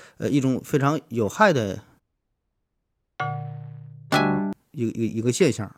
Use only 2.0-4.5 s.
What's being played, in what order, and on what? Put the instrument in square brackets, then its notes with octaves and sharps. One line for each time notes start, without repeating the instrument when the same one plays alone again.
[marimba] A#2 D3 F#5
[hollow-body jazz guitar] D2 [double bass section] G3 [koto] D4 E5 G#5 [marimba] D#5 G5